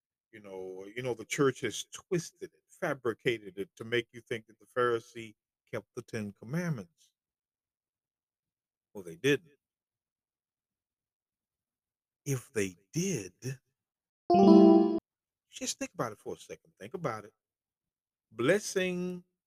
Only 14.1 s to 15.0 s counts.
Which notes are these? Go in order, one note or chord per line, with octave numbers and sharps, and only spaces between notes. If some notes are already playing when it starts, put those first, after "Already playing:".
G3 A3 E4 F4 G4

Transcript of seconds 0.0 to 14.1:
you know, you know, the church has twisted it, fabricated it to make you think that the Pharisee kept the Ten Commandments. Well, they didn't. If they did,